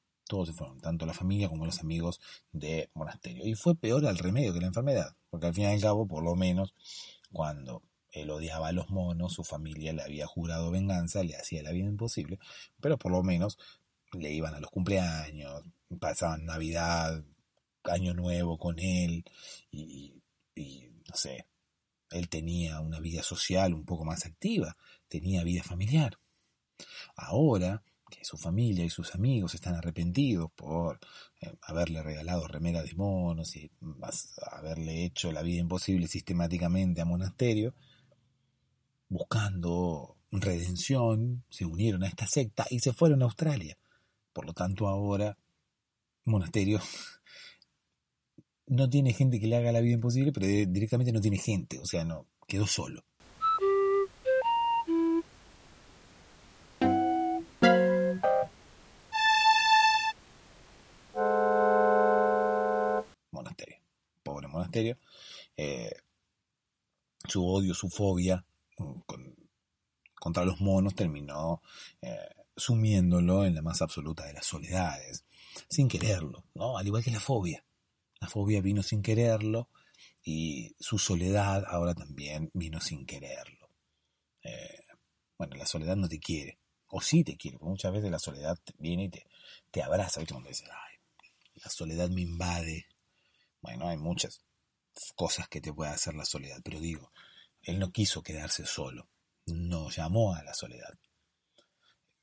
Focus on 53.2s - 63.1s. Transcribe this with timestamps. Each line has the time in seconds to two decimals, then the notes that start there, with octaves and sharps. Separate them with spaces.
53.41 E6
53.60 G4
54.25 C5
54.43 A#5
54.87 E4
56.82 G2 C4 E4 F#5
57.62 F#3 A#3 C5 F5 B5 G#6
58.23 C5 D5 D#5 G5
59.11 A5
61.16 G#3 A4 C5 F#5